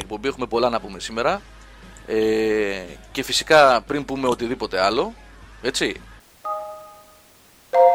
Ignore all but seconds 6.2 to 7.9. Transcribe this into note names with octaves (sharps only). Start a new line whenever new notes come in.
D#5 G#5 D#6
C5 F5 A#5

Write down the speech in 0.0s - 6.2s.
εκπομπή, έχουμε πολλά να πούμε σήμερα. Ε, και φυσικά πριν πούμε οτιδήποτε άλλο, έτσι,